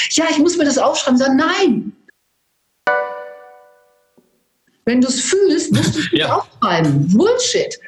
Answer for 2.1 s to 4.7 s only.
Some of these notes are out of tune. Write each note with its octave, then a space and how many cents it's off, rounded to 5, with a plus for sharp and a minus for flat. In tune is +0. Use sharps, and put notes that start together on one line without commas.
B4 +0 D5 +0 F#5 +0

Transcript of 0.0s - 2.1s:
Ja, ich muss mir das aufschreiben. Sagen, nein,